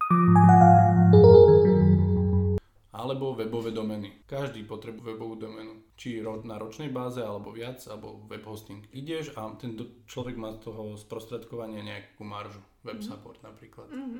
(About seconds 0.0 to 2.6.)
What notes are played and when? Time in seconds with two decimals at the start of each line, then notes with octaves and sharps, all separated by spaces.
0.01 D#6
0.11 F3 D6
0.27 G#2
0.36 G#5
0.44 F3 F#5
0.61 G#2 F5
0.79 F3
0.96 G#2
1.13 F#2 G#4
1.24 A#4
1.31 F#2 G#4
1.48 D#3
1.65 F#3
1.81 F#2
1.99 F#2
2.17 F#2
2.33 F#2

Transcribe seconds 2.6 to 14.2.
Alebo webové domeny. Každý potrebuje webovú domenu. Či na ročnej báze, alebo viac, alebo web hosting. Ideš a tento človek má z toho sprostredkovania nejakú maržu. Web mhm. support napríklad. Mm-hmm.